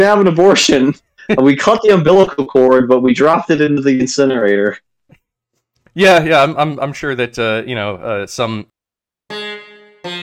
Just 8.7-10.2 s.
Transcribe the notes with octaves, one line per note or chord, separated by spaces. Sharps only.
G#3
F3